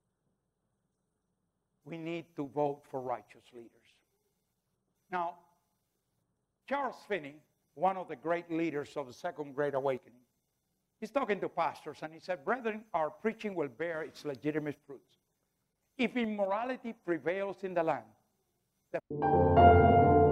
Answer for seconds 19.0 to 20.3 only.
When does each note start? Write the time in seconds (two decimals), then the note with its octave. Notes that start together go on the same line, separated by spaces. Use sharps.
19.10 D3
19.22 G5
19.33 F2
19.56 F1 F5
19.79 F1
20.02 D3